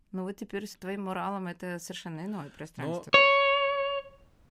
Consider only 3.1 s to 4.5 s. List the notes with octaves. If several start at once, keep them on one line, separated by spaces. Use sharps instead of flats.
C#5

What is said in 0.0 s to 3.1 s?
Ну вот теперь с твоим муралом это совершенно иное пространство.